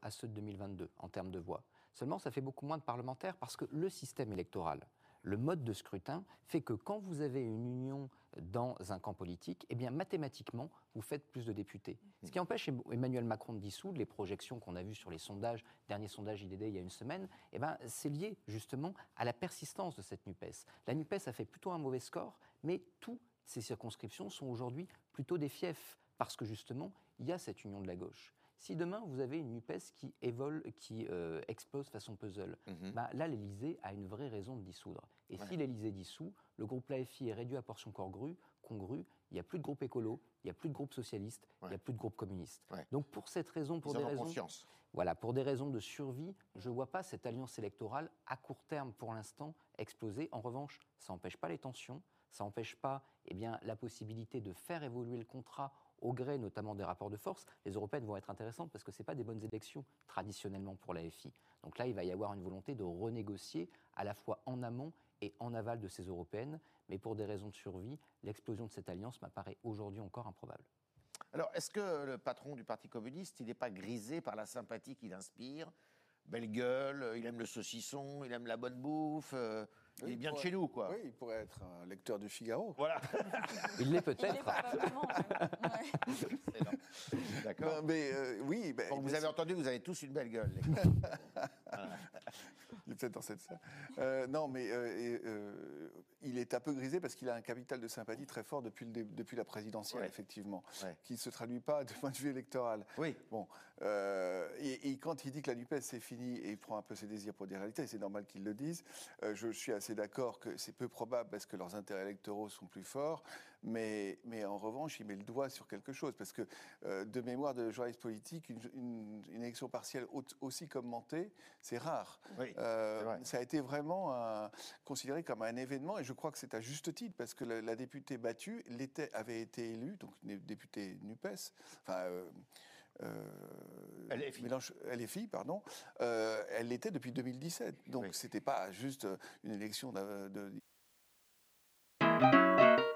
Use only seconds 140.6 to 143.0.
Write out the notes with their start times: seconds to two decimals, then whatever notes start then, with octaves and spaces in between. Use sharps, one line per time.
142.01 E3 G#3 A#3 E4
142.20 C3 D#5 G5
142.32 F#3 C#4 E4
142.58 A#3 F#4 D#5 E5
142.78 A#4